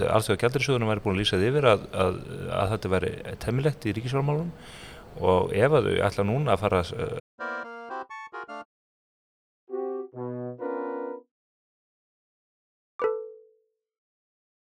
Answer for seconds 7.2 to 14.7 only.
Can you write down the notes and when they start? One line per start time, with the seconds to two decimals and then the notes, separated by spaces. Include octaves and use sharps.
7.40 A#3 B3 E4 A#4 C5 D5
7.64 A#3 F5
7.90 C4 E4 F#4 G4 C5
8.10 A5 C#6
8.33 F4 F#4 G#4 A#4
8.48 A3 D4 F5 F6
9.71 C4 F#4 G4
10.15 B2
10.60 B3 C#4 D4 F4 A#4 B4
12.99 A4 B4 D6